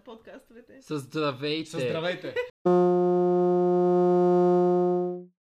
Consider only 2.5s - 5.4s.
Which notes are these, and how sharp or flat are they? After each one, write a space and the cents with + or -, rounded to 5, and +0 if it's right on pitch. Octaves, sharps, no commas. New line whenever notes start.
F3 +35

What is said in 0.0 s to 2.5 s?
подкастовете? Със здравейте! Със здравейте!